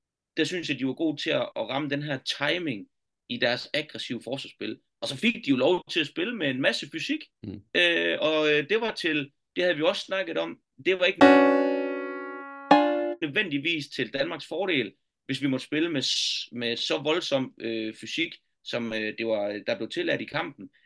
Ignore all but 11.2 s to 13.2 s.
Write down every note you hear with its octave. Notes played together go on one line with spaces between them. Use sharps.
C#4 D4 F#4 B4
D4 F4 G#5